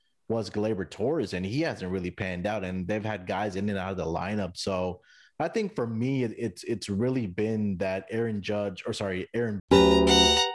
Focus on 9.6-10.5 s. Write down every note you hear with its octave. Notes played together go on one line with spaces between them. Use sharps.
D2 F#3 C#4 G4 B4 A#5
F#5 A#5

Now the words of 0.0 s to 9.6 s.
was Gleyber Torres, and he hasn't really panned out. And they've had guys in and out of the lineup. So I think for me, it, it's it's really been that Aaron Judge, or sorry, Aaron